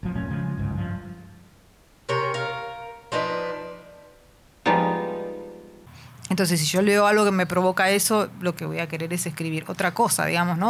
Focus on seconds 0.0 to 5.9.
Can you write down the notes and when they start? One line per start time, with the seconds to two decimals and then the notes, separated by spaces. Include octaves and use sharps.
0.03 A1 F3
0.15 E1 A#2 A3 C#4
0.30 C#3 F3 G#3
0.57 G1 C#2 G#2
0.74 G2 F3
2.09 C3 C#4 A#4
2.34 A#4 F5
3.12 F3 D4 D#4 B4
4.66 F3 G3 G#3 B3 D#4